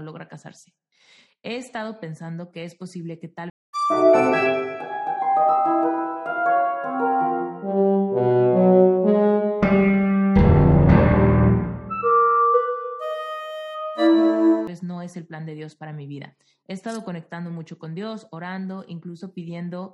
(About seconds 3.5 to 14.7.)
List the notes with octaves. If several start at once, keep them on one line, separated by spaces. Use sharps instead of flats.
D6
D#4 F#4 A4 E5
C4 A4 F#5 E6 D7
G4 E5 G#6
G#5
G5
C6
D#5
E6
E4
B4
F5
C#5
C4
A#4
F3
G3
B2
F#3
G#3
G3
D1 F2
A#1 D#2 G3
E6
A#4 D6
B4
D#5
A#3 E4 D5 B5
A3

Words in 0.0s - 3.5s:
logra casarse. He estado pensando que es posible que tal